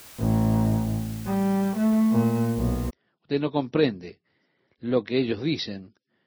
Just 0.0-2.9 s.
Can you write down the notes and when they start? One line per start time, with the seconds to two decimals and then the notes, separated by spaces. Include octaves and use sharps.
0.19 A1
1.26 G3
1.77 A3
2.11 A#2
2.57 B1